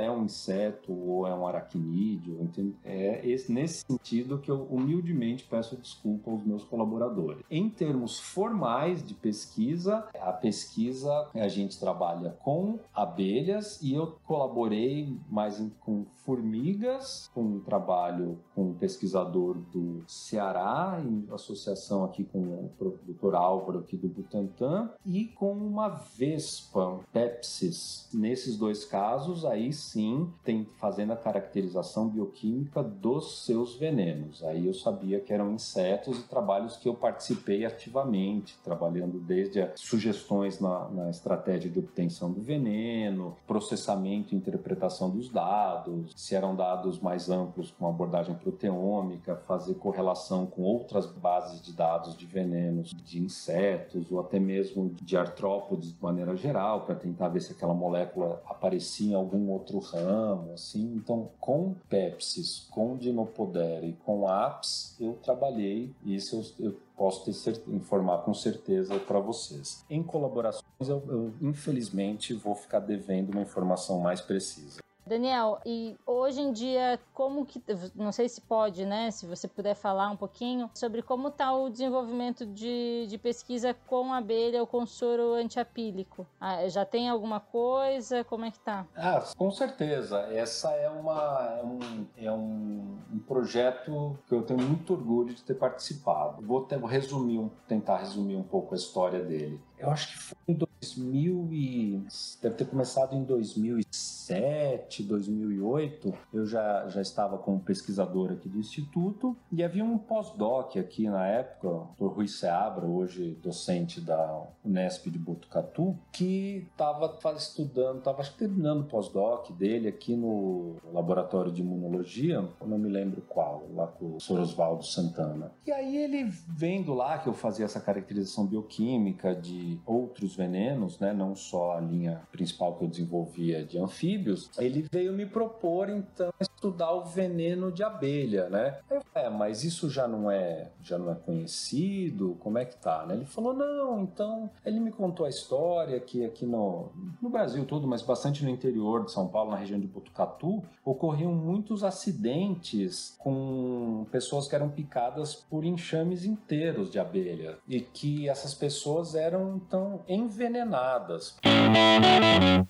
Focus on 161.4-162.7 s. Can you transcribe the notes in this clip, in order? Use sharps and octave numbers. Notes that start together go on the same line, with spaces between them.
A2 C#4
A3 E4
A3 F#4
E4
F#2
C#4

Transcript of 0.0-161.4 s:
é um inseto ou é um aracnídeo, entende? é esse, nesse sentido que eu humildemente peço desculpa aos meus colaboradores. Em termos formais de pesquisa, a pesquisa a gente trabalha com abelhas e eu colaborei mais em, com formigas, com um trabalho com um pesquisador do Ceará, em associação aqui com o Dr. Álvaro aqui do Butantan, e com uma vespa, Pepsis. Nesses dois casos, aí sim, tem fazendo a caracterização bioquímica dos seus venenos. Aí eu sabia que eram insetos e trabalhos que eu participei ativamente, trabalhando desde sugestões na, na estratégia de obtenção do veneno, processamento e interpretação dos dados, se eram dados mais amplos com abordagem proteômica, fazer correlação com outras bases de dados de venenos de insetos ou até mesmo mesmo de artrópodes de maneira geral, para tentar ver se aquela molécula aparecia em algum outro ramo, assim. Então, com Pepsis, com Dinopodera e com Apps, eu trabalhei, e isso eu, eu posso ter informar com certeza para vocês. Em colaborações, eu, eu infelizmente vou ficar devendo uma informação mais precisa. Daniel, e hoje em dia, como que. Não sei se pode, né? Se você puder falar um pouquinho sobre como está o desenvolvimento de, de pesquisa com abelha ou com soro antiapílico. Ah, já tem alguma coisa? Como é que tá? Ah, com certeza. Essa é, uma, é, um, é um, um projeto que eu tenho muito orgulho de ter participado. Vou, ter, vou resumir, um, tentar resumir um pouco a história dele. Eu acho que foi em 2000 e... Deve ter começado em 2007, 2008. Eu já, já estava como pesquisador aqui do Instituto e havia um pós-doc aqui na época, o Dr. Rui Seabra, hoje docente da Unesp de Botucatu, que estava estudando, estava terminando o pós-doc dele aqui no laboratório de imunologia, eu não me lembro qual, lá com o Sorosvaldo Santana. E aí ele vendo lá que eu fazia essa caracterização bioquímica de outros venenos, né, não só a linha principal que eu desenvolvia de anfíbios, ele veio me propor então estudar o veneno de abelha, né? Eu falei, é, mas isso já não é, já não é conhecido, como é que tá, né? Ele falou, não, então, ele me contou a história que aqui no, no Brasil todo, mas bastante no interior de São Paulo, na região de Botucatu, ocorriam muitos acidentes com pessoas que eram picadas por enxames inteiros de abelha e que essas pessoas eram então envenenadas